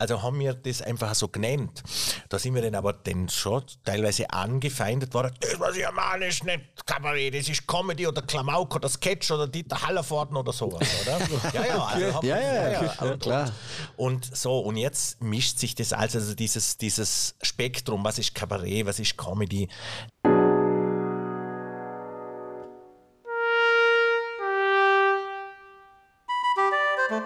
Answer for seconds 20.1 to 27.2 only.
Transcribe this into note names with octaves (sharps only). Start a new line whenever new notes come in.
B2 F#3 D4 G#4
A#4
G4
B5
B5
G4
D5
C5
A3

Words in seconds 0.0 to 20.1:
Also haben wir das einfach so genannt. Da sind wir dann aber dann schon teilweise angefeindet worden. Das, was ich meine, ist nicht Kabarett, das ist Comedy oder Klamauk oder Sketch oder Dieter Hallervorden oder sowas, oder? ja, ja, also ja, ja, ja, ja, klar. Und so, und jetzt mischt sich das alles, also dieses, dieses Spektrum, was ist Kabarett, was ist Comedy,